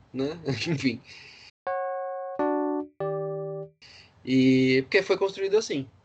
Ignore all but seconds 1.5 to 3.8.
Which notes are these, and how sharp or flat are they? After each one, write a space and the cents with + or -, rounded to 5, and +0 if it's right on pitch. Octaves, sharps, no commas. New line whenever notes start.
C#5 -30 F#5 +0
D4 +0 F#4 +0 D5 +0
D#3 +0 G4 +5 D5 -10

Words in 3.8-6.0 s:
E porque foi construído assim.